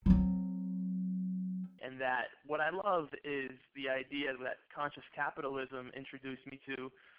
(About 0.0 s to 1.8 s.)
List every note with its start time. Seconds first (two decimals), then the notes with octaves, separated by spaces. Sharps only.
0.06 F#3 C4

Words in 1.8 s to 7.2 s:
And that what I love is the idea that conscious capitalism introduced me to,